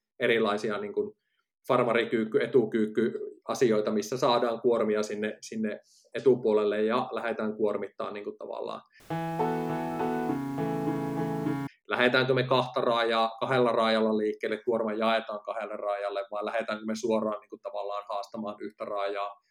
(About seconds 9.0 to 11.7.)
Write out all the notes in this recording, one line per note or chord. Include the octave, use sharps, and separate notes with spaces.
E3
B3 F#4 A4
E3
B3 F#4 A4
C#3
E3 A3
C#3
E3 A3
C#3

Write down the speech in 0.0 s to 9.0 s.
erilaisia niin kuin farmarikyykky, etukyykky asioita, missä saadaan kuormia sinne, sinne etupuolelle ja lähdetään kuormittaa niin kuin tavallaan.